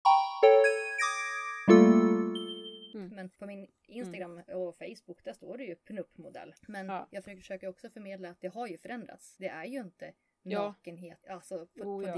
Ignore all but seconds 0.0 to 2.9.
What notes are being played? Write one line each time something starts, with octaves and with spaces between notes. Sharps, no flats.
G5 A#5 B5 C#6
A4 C#5 G5
G#6 D#7
D6 D#6 G#6 A#6 D7
G3 A3 A#3 F4 A4 E6
G7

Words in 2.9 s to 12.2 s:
Mm. Men på min Instagram och Facebook där står det ju pinup-modell. Men Ja. jag försöker också förmedla att det har ju förändrats. Det är ju inte Ja. nakenhet, alltså på, Oh, på ja.